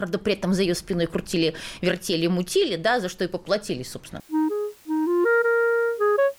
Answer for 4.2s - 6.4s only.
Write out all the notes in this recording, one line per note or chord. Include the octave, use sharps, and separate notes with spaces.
D#4
G#4
D#4
F4
A#4
A#4
G#4
C#5